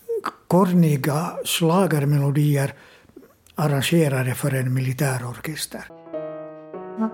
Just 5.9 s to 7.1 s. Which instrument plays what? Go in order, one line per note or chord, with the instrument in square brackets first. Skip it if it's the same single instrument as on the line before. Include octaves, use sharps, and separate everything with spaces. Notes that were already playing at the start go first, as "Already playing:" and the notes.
Already playing: [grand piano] E3 E4
E4
D#3 D#4
F#3 F#4
[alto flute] A3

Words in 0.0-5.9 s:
korniga slagermelodier arrangerade för en militärorkester.